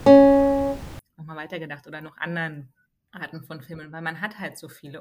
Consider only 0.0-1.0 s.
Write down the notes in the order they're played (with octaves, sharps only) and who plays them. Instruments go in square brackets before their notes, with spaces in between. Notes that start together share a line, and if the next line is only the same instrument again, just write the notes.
[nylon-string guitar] C#4